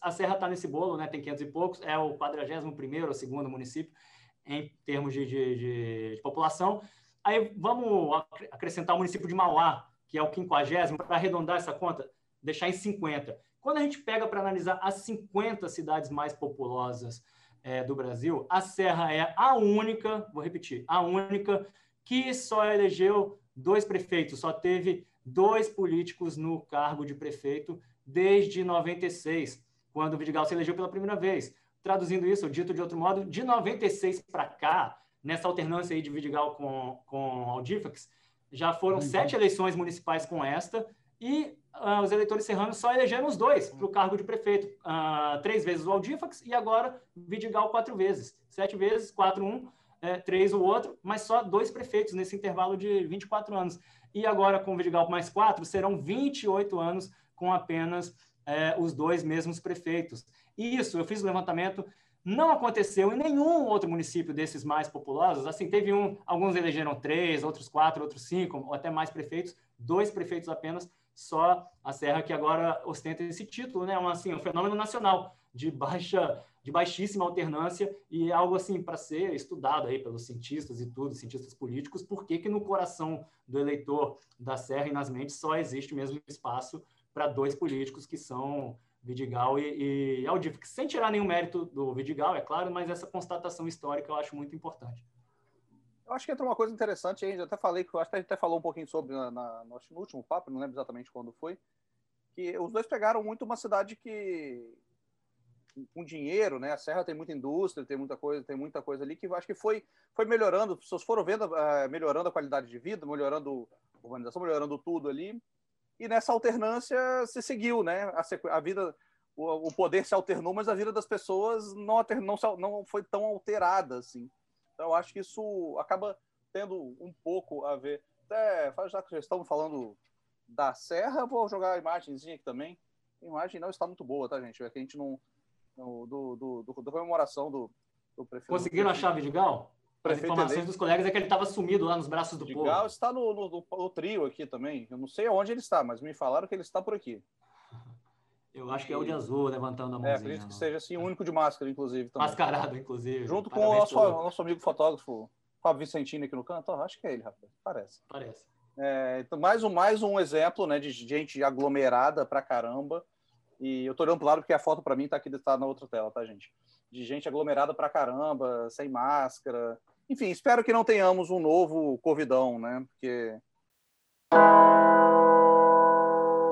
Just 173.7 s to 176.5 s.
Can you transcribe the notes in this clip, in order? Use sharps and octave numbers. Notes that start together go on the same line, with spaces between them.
E3 G#3 C4 B4